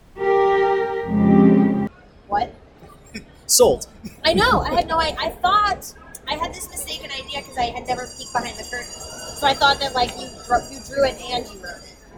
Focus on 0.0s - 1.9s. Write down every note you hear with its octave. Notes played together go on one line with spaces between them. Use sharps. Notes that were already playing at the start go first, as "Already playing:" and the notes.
G4 A#4
F2 C#3 G#3 G4